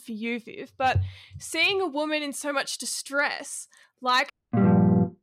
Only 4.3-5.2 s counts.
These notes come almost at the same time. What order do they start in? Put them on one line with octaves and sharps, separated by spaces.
A#2 G3 G2 F3